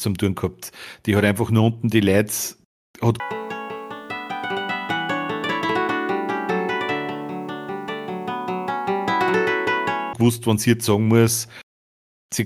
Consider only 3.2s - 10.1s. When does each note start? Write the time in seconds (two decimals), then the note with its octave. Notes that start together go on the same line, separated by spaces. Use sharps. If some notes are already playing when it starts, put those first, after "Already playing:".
Already playing: C#4 B4
3.31 A3
3.50 C#4 C#5
3.70 A3
3.90 D4
4.10 B3 E5
4.30 B3 G5
4.43 F#5
4.50 G3
4.57 F#5
4.69 B3 E5
4.89 E3 F#5
5.09 D4 C#5
5.29 A3
5.44 D5
5.49 E4 C#5
5.63 E4
5.69 A3
5.75 F#4
5.89 D4 F#4
6.09 G3
6.29 C#4 G4
6.49 F#3 A4
6.69 A3 B4
6.81 D5
6.89 D3 E5
7.09 A3
7.29 F#3
7.49 D4
7.68 G3
7.88 A3 D5
8.08 F#3
8.28 B3
8.48 F#3
8.68 C#4
8.87 G3
9.08 B3 E4
9.21 F#4
9.28 F#3
9.34 A4
9.47 E4 B4
9.67 A3 B4
9.87 C#4 C#5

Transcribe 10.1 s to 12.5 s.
gewusst, wann sie jetzt sagen muss, sie